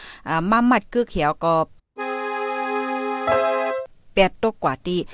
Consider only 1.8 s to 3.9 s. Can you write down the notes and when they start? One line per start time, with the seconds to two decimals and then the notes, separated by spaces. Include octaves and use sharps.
1.98 C4 G#4 G#5
3.27 C5 E5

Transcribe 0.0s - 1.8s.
อ่ามามัดกือเขียวก็